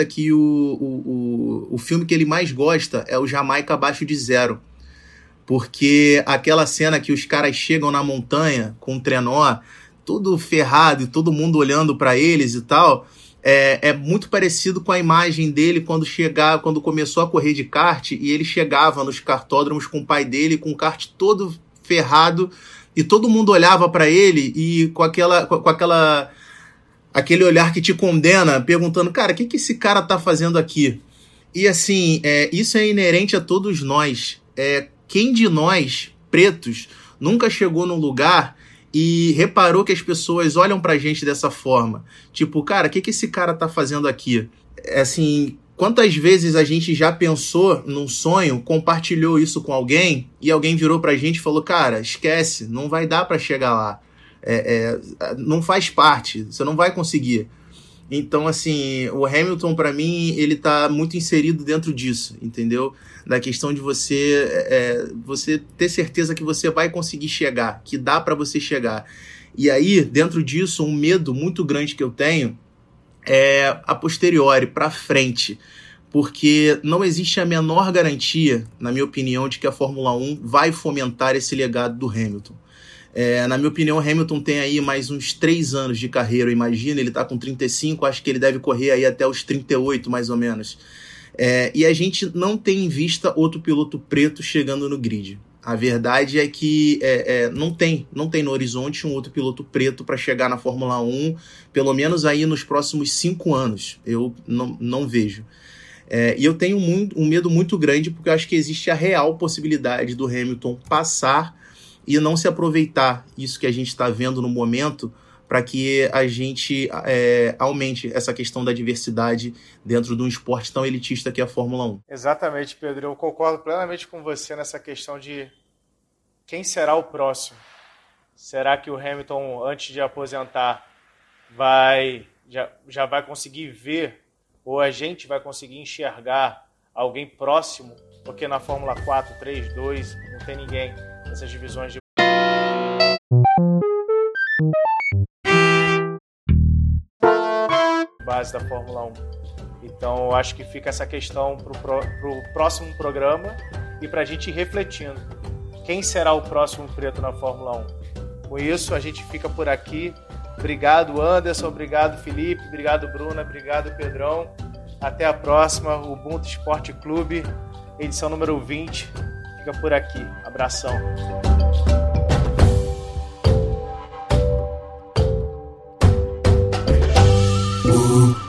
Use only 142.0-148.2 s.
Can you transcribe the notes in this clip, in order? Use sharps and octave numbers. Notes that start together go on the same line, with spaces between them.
F#3 F4 B4 D#5
E5
B2
G5
F3
G#4
A4
G6
A6
D#3
D#5
A5
C#7
G2
E3 G4
D#1
A3 F4 A4 A#4
E4 C6 C#6